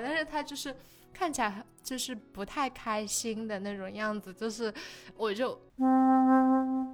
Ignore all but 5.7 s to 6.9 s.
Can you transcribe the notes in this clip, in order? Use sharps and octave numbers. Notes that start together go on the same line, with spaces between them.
C4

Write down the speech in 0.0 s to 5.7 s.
但是她就是看起来就是不太开心的那种样子，就是我就。